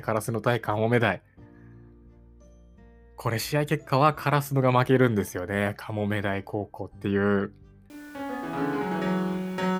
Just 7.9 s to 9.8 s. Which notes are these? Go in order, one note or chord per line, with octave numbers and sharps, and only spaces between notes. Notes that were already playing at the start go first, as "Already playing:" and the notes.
Already playing: D4
C#4
B3
E3
C#3
D3
G#3
F#3
E3
F#3
F#3